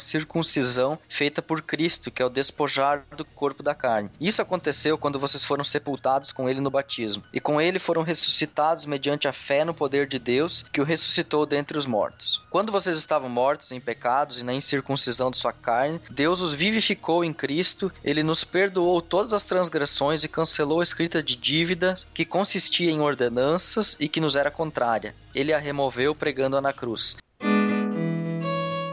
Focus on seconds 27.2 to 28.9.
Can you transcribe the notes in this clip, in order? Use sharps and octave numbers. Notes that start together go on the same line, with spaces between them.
G#3 B3 D4
E3
C#5